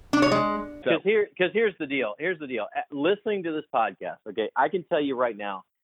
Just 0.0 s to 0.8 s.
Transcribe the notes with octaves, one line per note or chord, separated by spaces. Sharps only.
D4
C#5
G#3